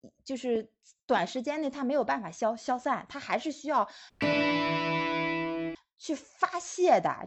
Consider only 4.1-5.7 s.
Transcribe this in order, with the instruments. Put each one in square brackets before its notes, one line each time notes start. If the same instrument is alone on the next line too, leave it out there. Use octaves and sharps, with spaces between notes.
[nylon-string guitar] D4 [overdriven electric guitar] E4 B4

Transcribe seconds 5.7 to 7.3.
去发泄的。